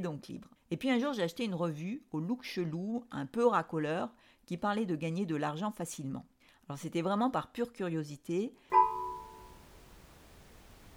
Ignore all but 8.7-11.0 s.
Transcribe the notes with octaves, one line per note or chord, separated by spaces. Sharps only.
F#4 A4 A5 B5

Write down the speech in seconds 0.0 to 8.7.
donc libre. Et puis un jour, j'ai acheté une revue au look chelou, un peu racoleur, qui parlait de gagner de l'argent facilement. Alors c'était vraiment par pure curiosité,